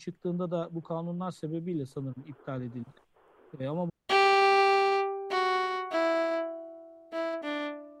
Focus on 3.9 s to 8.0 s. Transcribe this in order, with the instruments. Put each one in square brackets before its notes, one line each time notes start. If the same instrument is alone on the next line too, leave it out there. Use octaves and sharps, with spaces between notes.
[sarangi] G4
F#4
E4
E4
D4